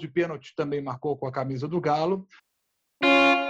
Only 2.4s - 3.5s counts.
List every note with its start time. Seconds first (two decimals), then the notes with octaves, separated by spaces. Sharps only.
3.03 C#4 F4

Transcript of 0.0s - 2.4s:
de pênalti também marcou com a camisa do Galo,